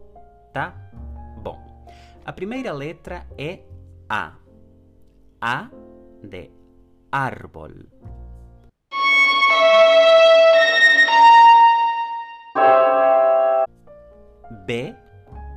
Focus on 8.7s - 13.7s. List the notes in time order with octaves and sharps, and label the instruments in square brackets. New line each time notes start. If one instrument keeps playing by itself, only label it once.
[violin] C#6
E5
A#6
A#5
[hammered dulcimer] G4 C5 C#5 E5